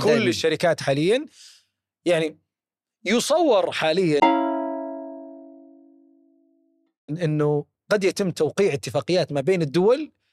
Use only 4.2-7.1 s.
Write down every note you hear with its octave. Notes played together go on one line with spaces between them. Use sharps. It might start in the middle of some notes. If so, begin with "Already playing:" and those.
C#4 E4 F5 A#5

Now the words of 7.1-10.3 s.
أنه قد يتم توقيع اتفاقيات ما بين الدول